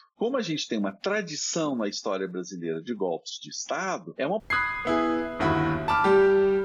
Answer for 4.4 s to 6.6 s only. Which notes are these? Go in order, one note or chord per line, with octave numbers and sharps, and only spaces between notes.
B5 D#6 F#6 G#6 C7
B3 E4 G#4
G1 D#2 E4 F#4 B5
A5 B5 D6 F6
G3 G4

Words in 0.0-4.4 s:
Como a gente tem uma tradição na história brasileira de golpes de Estado, é uma